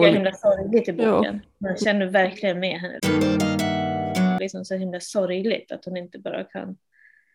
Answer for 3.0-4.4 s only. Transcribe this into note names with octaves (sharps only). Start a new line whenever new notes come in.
G2 D#3 G3 A#3 A4 B4
C5 D5
D#5 F5
E5 F#5
A#2 F#3 B3 D4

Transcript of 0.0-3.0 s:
jag är himla sorgligt i Ja. boken. Man känner verkligen med henne,